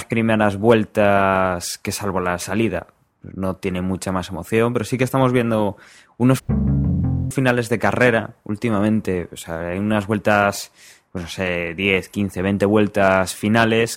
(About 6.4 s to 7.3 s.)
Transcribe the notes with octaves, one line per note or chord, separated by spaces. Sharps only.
C#2 G3 A3
C#3
F2
C3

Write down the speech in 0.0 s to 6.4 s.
primeras vueltas que salvo la salida no tiene mucha más emoción, pero sí que estamos viendo unos